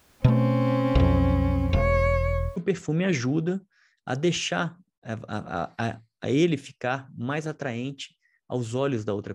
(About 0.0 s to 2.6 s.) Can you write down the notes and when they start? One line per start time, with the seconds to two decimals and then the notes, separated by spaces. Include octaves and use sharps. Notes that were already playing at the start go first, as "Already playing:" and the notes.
0.24 B2 A3 C4 C#4
0.95 B1 F2
1.73 E1 C#5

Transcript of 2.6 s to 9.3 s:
o perfume ajuda a deixar a, a, a, a ele ficar mais atraente aos olhos da outra